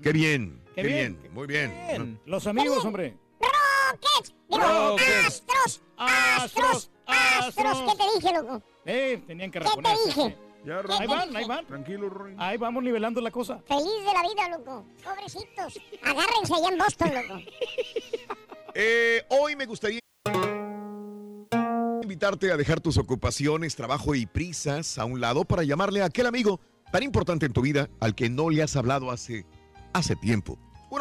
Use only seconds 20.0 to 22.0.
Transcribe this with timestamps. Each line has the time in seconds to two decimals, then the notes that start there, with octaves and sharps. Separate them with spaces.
20.26 G#3
20.34 F#3
20.43 G#3
21.52 A#3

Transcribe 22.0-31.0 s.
invitarte a dejar tus ocupaciones, trabajo y prisas a un lado para llamarle a aquel amigo tan importante en tu vida al que no le has hablado hace, hace tiempo. Un